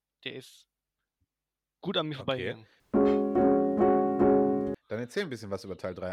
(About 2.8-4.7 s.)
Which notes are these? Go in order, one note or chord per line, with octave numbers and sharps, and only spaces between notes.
G#3 C#4 F#4
G#3 C#4 F#4
G#3 C#4 F#4
G#3 C#4 F#4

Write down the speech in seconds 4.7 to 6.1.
Dann erzähl ein bisschen was über Teil 3.